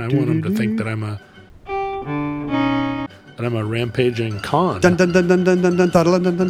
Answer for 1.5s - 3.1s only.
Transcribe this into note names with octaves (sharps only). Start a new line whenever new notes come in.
G4
D3
B2 C#4 D#4